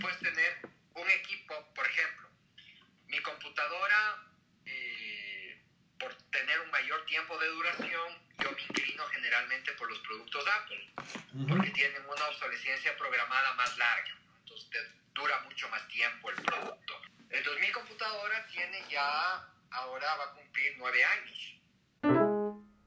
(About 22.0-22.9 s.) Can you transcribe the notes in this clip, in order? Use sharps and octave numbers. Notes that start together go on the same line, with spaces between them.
D4
C3
E4
G#3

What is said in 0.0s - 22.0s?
Puedes tener un equipo, por ejemplo, mi computadora, eh, por tener un mayor tiempo de duración, yo me inclino generalmente por los productos Apple, porque tienen una obsolescencia programada más larga. ¿no? Entonces te, dura mucho más tiempo el producto. Entonces mi computadora tiene ya, ahora va a cumplir nueve años